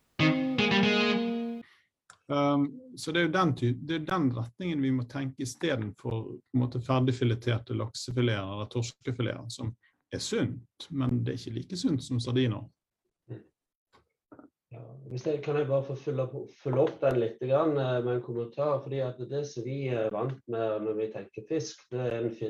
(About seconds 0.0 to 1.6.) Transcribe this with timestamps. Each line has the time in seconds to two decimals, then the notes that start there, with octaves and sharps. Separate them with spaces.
0.20 D#3 C4
0.58 G#3 A#3
0.71 G3
0.83 G#3